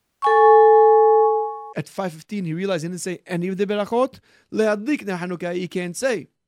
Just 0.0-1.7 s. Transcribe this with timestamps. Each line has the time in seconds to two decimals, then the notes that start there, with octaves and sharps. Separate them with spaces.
0.22 A4 G#5 C#6